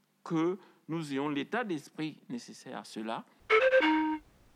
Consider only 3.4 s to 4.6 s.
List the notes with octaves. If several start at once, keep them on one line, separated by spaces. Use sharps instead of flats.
A4
C5
C5
D#4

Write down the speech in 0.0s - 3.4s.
que nous ayons l'état d'esprit nécessaire à cela.